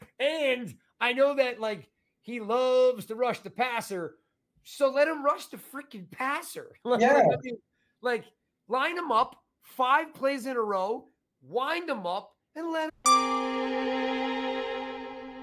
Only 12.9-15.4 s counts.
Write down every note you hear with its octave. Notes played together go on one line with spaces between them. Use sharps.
C4 G#4 A#4 D6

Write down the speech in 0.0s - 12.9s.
and I know that like he loves to rush the passer. So let him rush the freaking passer. like, Yeah. Like line him up five plays in a row, wind him up, and let